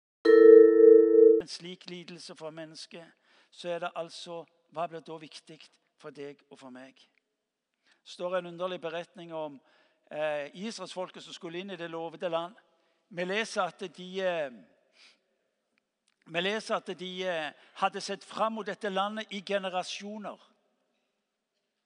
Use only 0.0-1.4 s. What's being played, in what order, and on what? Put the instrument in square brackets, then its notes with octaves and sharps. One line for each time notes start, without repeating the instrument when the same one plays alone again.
[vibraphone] E4 A4 A#4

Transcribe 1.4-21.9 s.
en slik lidelse for mennesket, så er det altså Hva blir da viktig for deg og for meg? Det står en underlig beretning om eh, israelsfolket som skulle inn i det lovede land. Vi leser at de eh, vi leser at de eh, hadde sett fram mot dette landet i generasjoner.